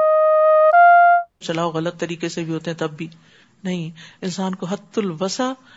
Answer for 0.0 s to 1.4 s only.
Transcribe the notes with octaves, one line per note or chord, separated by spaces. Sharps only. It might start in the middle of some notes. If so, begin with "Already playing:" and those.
Already playing: D#5
F5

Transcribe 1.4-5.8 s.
چلاؤ، غلط طریقے سے بھی ہوتے ہیں تب بھی۔ نہیں، انسان کو حت الوسا